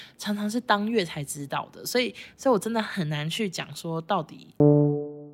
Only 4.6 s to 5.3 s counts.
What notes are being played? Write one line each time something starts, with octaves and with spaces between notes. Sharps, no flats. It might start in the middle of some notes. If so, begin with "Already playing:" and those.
Already playing: D3